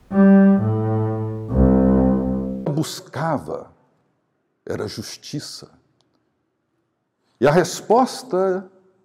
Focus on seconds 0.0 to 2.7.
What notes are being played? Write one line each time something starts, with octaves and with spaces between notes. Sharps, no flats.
G3
A2
C2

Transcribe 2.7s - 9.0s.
buscava era justiça. E a resposta